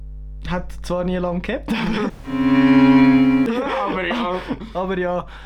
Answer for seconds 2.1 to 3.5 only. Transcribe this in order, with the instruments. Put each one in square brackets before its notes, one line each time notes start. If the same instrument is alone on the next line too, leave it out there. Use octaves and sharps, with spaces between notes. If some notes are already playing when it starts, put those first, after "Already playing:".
[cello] C#3 C4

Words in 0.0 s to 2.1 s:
Hat zwar nie lange gehabt,